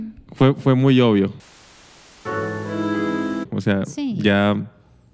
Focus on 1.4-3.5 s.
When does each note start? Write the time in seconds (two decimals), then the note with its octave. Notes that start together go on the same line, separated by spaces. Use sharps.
2.25 G#2 E3 C#4 F#4 A4
2.65 G#3 D#4 E4 B4
2.95 E3 C4 G#4